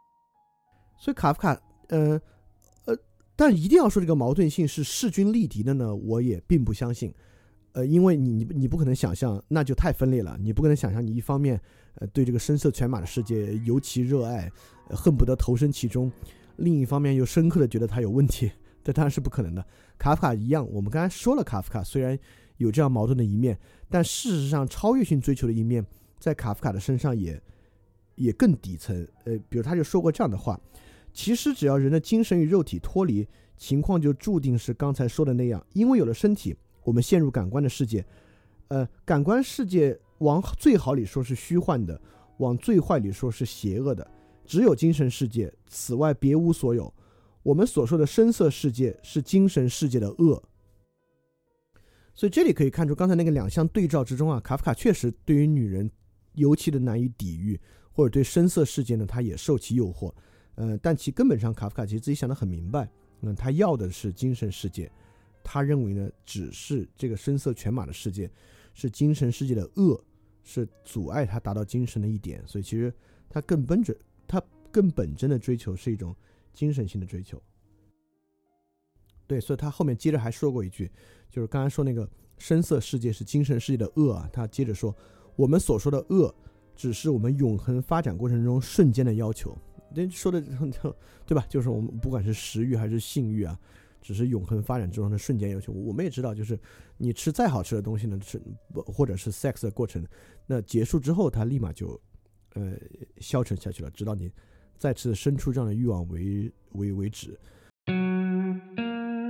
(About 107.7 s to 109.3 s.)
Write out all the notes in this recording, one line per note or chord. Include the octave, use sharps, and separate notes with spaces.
F#3
A#3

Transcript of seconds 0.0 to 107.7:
所以卡夫卡，呃呃，但一定要说这个矛盾性是势均力敌的呢，我也并不相信。呃，因为你你你不可能想象，那就太分裂了。你不可能想象，你一方面呃对这个声色犬马的世界尤其热爱，恨不得投身其中。另一方面又深刻的觉得他有问题，这当然是不可能的。卡夫卡一样，我们刚才说了，卡夫卡虽然有这样矛盾的一面，但事实上超越性追求的一面，在卡夫卡的身上也也更底层。呃，比如他就说过这样的话：，其实只要人的精神与肉体脱离，情况就注定是刚才说的那样。因为有了身体，我们陷入感官的世界，呃，感官世界往最好里说是虚幻的，往最坏里说是邪恶的，只有精神世界，此外别无所有。我们所说的声色世界是精神世界的恶。所以这里可以看出，刚才那个两项对照之中啊，卡夫卡确实对于女人尤其的难以抵御，或者对声色世界呢，他也受其诱惑。呃，但其根本上，卡夫卡其实自己想得很明白，嗯，他要的是精神世界，他认为呢，只是这个声色犬马的世界是精神世界的恶，是阻碍他达到精神的一点。所以其实他更奔着，他更本真的追求是一种精神性的追求。对，所以他后面接着还说过一句，就是刚才说那个声色世界是精神世界的恶啊。他接着说，我们所说的恶，只是我们永恒发展过程中瞬间的要求。那说的就对吧？就是我们不管是食欲还是性欲啊，只是永恒发展之中的瞬间要求。我们也知道，就是你吃再好吃的东西呢，是 或者是 sex 的过程，那结束之后它立马就呃消沉下去了，直到你再次生出这样的欲望为为为止。